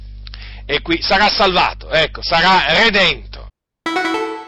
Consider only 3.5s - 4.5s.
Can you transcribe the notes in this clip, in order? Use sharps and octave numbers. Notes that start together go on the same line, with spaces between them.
E4 E5
F#4 F#5
E4 E5
A4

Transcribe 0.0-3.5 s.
E qui sarà salvato, ecco, sarà redento.